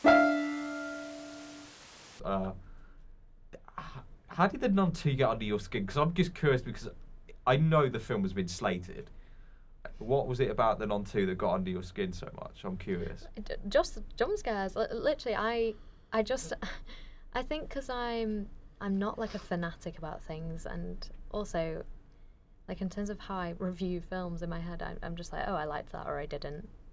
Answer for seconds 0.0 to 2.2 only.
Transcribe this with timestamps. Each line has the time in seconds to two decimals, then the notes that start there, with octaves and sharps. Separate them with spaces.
0.04 D4 E5 F5